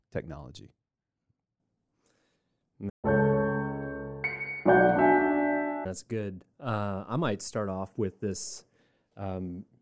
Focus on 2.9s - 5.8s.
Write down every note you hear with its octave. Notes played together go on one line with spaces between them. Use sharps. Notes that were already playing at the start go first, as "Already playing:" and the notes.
C#2 A4 C#5 G6
C#7
B1 F#3 D5 F#5 G6
D4 F#4 E5 G#5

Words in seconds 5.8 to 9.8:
that's good. Uh, I might start off with this um,